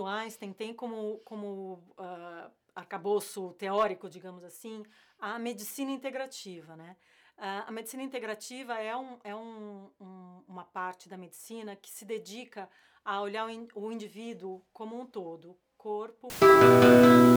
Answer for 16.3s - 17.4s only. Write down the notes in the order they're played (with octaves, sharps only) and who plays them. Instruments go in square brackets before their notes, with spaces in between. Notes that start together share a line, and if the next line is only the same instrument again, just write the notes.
[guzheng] E4 [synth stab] G4
[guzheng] B2
B2
E4